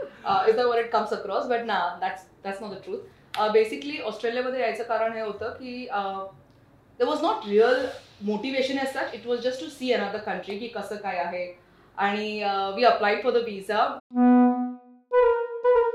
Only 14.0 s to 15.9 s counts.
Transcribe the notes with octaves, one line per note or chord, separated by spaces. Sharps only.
B3
B4
A#4
B4
A#4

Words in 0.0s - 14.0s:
is that what it comes across but ना that's that's not the truth basically ऑस्ट्रेलियामध्ये यायचं कारण हे होतं की there was not real motivation as such it was just to see another country की कसं काय आहे आणि we applied for the visa